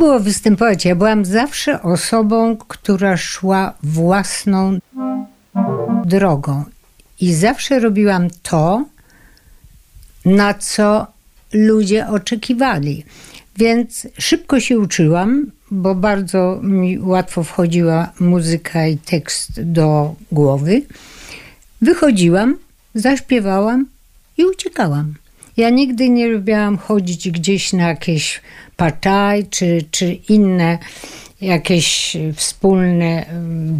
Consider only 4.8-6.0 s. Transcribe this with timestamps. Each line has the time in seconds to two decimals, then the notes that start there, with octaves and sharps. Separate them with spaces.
4.94 G#3 C4
5.55 G3 A#3
5.66 C3 D#3
5.76 A#2 D3
5.86 G3 A#3